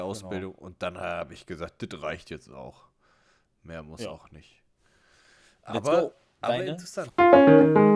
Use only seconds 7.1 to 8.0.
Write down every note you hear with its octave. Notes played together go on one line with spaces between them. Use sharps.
F4
C#4
D#3
D#3
G#3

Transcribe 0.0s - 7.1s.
der Ausbildung. Und dann habe ich gesagt, das reicht jetzt auch. Mehr muss Ja. auch nicht. Aber, aber interessant.